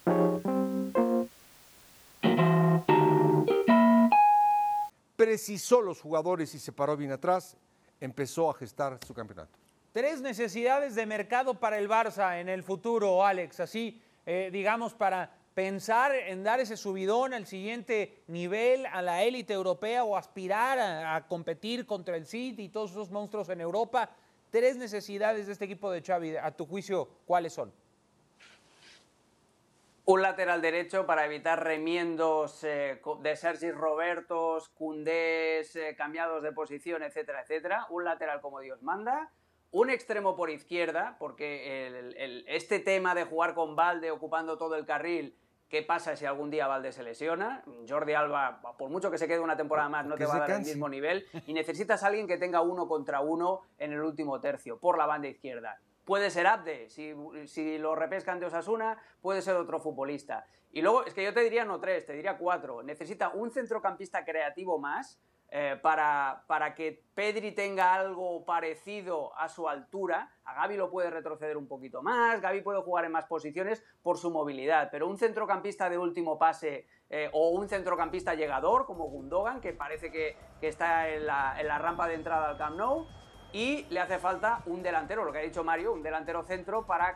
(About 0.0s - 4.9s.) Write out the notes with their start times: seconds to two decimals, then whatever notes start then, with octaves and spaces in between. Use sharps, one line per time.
0.07 F3 D#4 G4 G#4 C#5
0.45 G3 C4
0.95 A#3 F4 C5
2.24 A2 F3 F#3 A#3
2.37 E3 E4 F#4 C5
2.89 D2 D#3 F#4 G4 A5 A#5
3.48 G4 A#4
3.68 A#3 E5 B5
4.12 G#5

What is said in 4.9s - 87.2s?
precisó los jugadores y se paró bien atrás, empezó a gestar su campeonato. Tres necesidades de mercado para el Barça en el futuro, Alex, así, eh, digamos, para pensar en dar ese subidón al siguiente nivel, a la élite europea o aspirar a, a, competir contra el City y todos esos monstruos en Europa. Tres necesidades de este equipo de Xavi, a tu juicio, ¿cuáles son? Un lateral derecho para evitar remiendos eh, de Sergi Robertos, Cundés, eh, cambiados de posición, etcétera, etcétera. Un lateral como Dios manda. Un extremo por izquierda, porque este tema de jugar con Valde ocupando todo el carril, ¿qué pasa si algún día Valde se lesiona? Jordi Alba, por mucho que se quede una temporada más, no te va a dar el mismo nivel. Y necesitas a alguien que tenga uno contra uno en el último tercio, por la banda izquierda. Puede ser Abde, si, lo repescan de Osasuna, puede ser otro futbolista. Y luego, es que yo te diría no tres, te diría cuatro. Necesita un centrocampista creativo más eh, para, para, que Pedri tenga algo parecido a su altura. A Gaby lo puede retroceder un poquito más, Gaby puede jugar en más posiciones por su movilidad, pero un centrocampista de último pase eh, o un centrocampista llegador como Gundogan, que parece que, está en la, en la rampa de entrada al Camp Nou y le hace falta un delantero, lo que ha dicho Mario, un delantero centro para